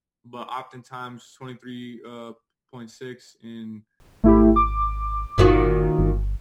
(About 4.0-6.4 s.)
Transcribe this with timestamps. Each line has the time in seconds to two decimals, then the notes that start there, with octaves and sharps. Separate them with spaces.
4.24 G#1 A3 E4 G4
4.56 D6
5.38 G1 A#2 D#3 F#4
5.99 G1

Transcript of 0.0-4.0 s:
But oftentimes 23.6 uh, and